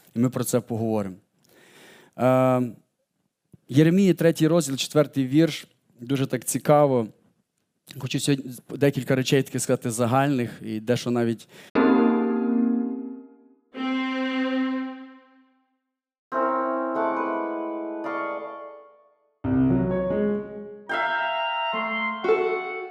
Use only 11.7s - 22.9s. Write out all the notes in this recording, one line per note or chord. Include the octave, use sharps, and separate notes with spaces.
A#3 C4 C#4 D#4 G4 A#4
C4
C4 C#4 E4 A#4
G#3 A3 F#5 D6
B4
D5 D#5 F5 C#6
C2
F#3
C#5
G#3
E5 F5 G5 A#5
A3 C6
F#4 A4 F#5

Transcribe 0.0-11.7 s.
і ми про це поговоримо. Е, Єремії, третій розділ, четвертий вірш, дуже так цікаво. Хочу сьогодні декілька речей таки сказати загальних, і дещо навіть